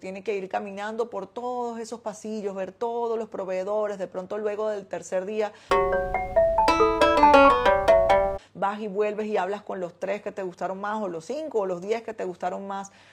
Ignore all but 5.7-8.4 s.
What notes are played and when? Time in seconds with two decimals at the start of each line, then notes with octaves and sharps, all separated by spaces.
5.71 F#3 G4
5.92 C#5
6.14 F#5
6.36 E5
6.58 A5
6.68 E4
6.80 A4
7.01 E4 D5
7.17 D4
7.23 A5
7.34 C#4
7.45 C#6
7.50 B3
7.65 G3 C#5
7.88 F#3 E5
8.09 G3 G5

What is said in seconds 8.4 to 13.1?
vas y vuelves y hablas con los tres que te gustaron más o los cinco o los diez que te gustaron más.